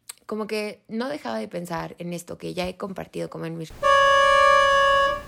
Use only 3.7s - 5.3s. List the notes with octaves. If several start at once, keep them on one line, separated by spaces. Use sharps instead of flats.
C#5 D5